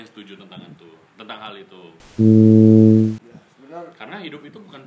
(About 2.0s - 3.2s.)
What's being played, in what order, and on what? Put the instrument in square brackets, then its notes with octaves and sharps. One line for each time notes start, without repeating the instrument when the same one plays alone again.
[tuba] A2